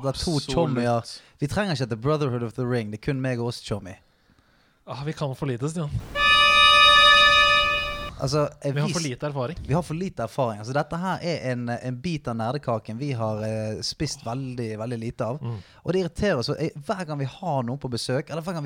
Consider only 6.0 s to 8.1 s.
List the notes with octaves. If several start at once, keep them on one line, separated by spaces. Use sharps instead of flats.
D5 D#6